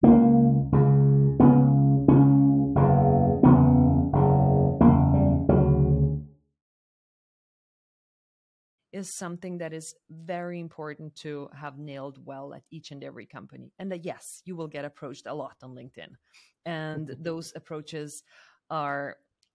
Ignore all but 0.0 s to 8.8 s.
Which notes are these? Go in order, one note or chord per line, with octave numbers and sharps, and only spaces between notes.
C#2 C#3 A#3
C#2 C#3
C#2 C#3 B3
C#2 C#3 C#4
F#1 E2 C#3
F#1 E2 C#3 B3
F#1 E2 C#3
F#1 E2 C#3 A#3
G3
D2 C#3 F#3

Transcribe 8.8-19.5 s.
is something that is very important to have nailed well at each and every company. And that, yes, you will get approached a lot on LinkedIn. And those approaches are